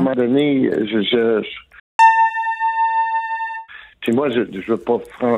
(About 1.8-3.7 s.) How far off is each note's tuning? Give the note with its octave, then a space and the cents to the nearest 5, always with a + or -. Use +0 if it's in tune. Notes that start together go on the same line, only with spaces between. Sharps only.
A5 +40